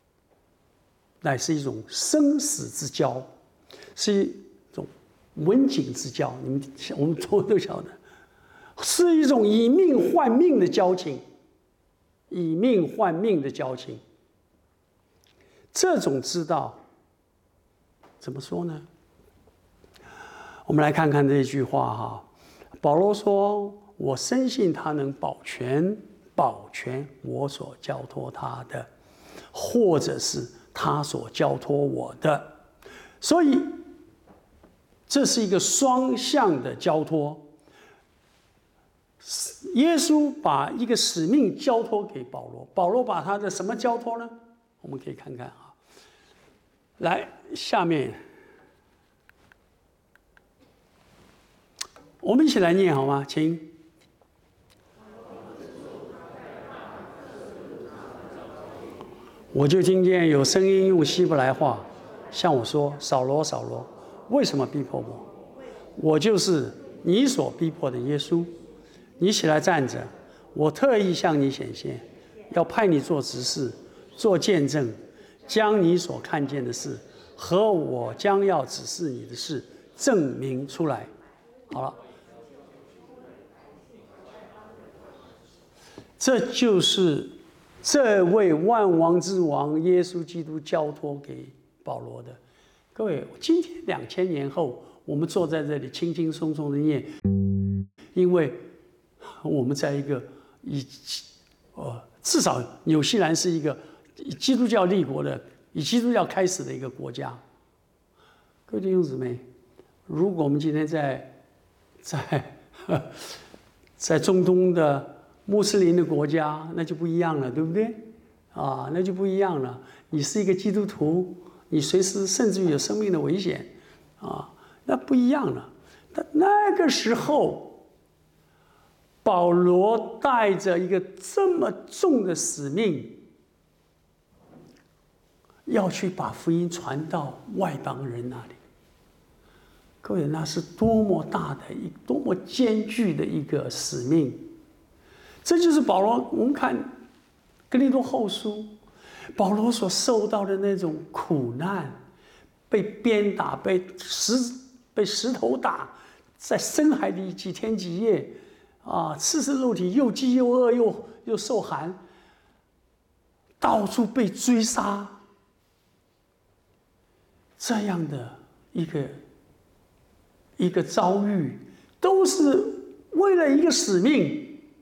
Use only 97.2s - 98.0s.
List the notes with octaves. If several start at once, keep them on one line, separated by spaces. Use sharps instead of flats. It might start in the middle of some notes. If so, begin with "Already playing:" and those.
G2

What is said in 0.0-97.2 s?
乃是一种生死之交，是一种文景之交。你们我们都都晓得，是一种以命换命的交情，以命换命的交情。这种知道怎么说呢？我们来看看这句话哈。保罗说：“我深信他能保全、保全我所交托他的，或者是他所交托我的。所以，这是一个双向的交托。耶稣把一个使命交托给保罗，保罗把他的什么交托呢？我们可以看看啊。来，下面。”我们一起来念好吗？请。我就听见有声音用希伯来话向我说：“扫罗，扫罗，为什么逼迫我？我就是你所逼迫的耶稣。你起来站着，我特意向你显现，要派你做执事，做见证，将你所看见的事和我将要指示你的事证明出来。”好了。这就是这位万王之王耶稣基督交托给保罗的。各位，今天两千年后，我们坐在这里轻轻松松的念，